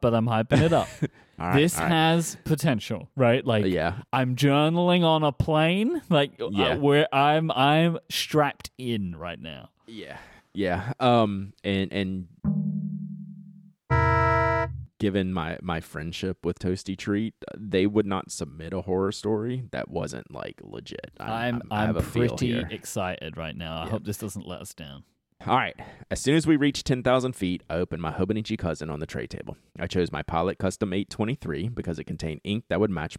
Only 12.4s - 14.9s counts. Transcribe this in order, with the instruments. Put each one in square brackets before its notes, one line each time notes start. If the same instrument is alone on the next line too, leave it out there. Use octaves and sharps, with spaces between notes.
[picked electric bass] D#3 G3 G#3
[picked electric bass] E2 A2 C3 [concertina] E4 A#4 E5